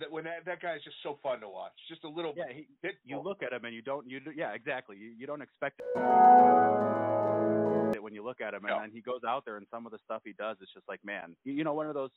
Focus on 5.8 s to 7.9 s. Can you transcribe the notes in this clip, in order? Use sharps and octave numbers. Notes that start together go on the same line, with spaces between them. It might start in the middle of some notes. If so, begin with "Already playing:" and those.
Already playing: B4 C#5
B2 F#3 A3 F#5
G#4
B4
A2 G#3 C#5
A2 G#3 D5
C#5
A4
A2 E3 G#3 G#4
A2 E3 G#3 B4
C#5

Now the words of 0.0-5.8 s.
that, when that, that guy's just so fun to watch. Just a little Yeah, he, bit. you look at him and you don't you do- yeah exactly you, you don't expect